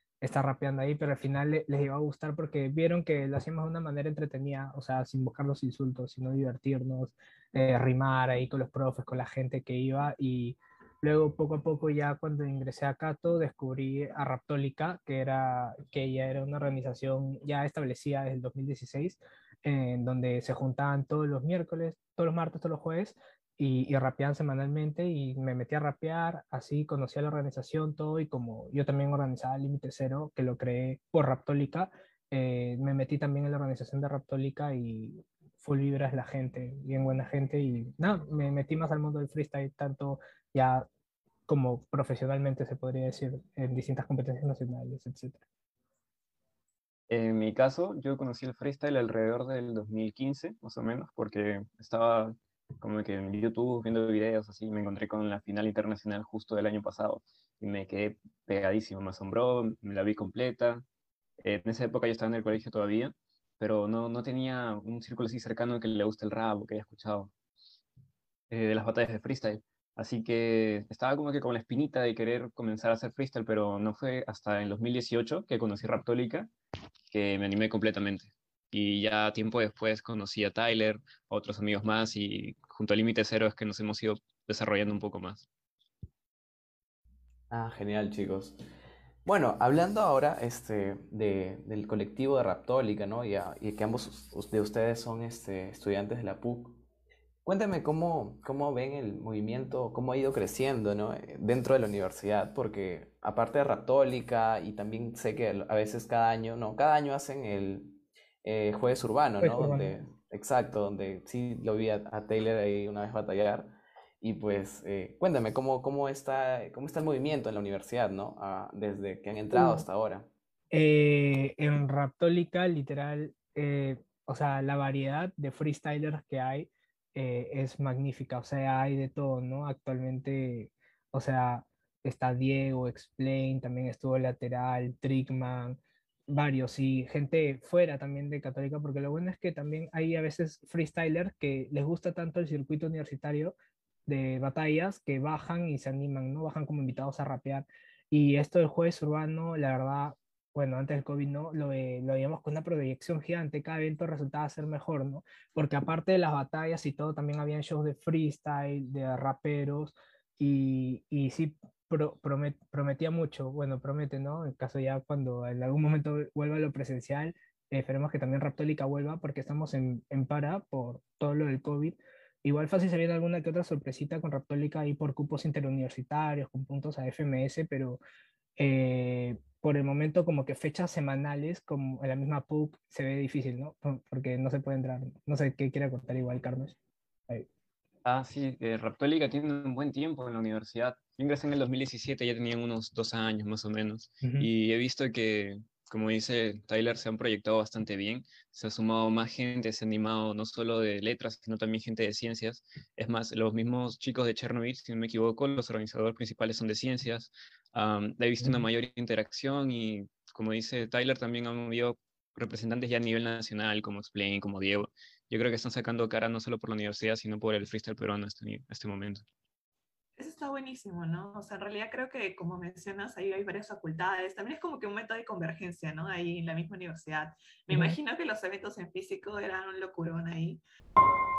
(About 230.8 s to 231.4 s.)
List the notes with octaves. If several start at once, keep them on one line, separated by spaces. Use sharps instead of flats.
C6